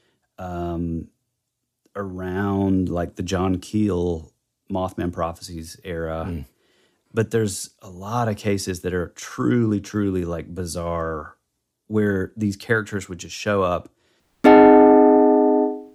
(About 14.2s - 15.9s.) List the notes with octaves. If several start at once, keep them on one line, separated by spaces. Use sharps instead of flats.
C4 D#4 G#4 D#5 F#5 A5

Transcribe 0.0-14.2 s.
um, around like the John Keel Mothman Prophecies era. But there's a lot of cases that are truly, truly like bizarre where these characters would just show up.